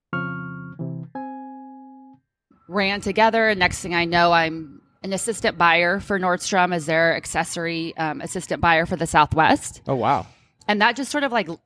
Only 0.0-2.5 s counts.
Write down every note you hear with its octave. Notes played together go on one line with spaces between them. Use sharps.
F2 C#3 F3 C4 C#6 F6
C3 E3
C4 G#5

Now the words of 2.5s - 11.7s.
ran together. And next thing I know, I'm an assistant buyer for Nordstrom as their accessory um, assistant buyer for the Southwest Oh wow. and that just sort of like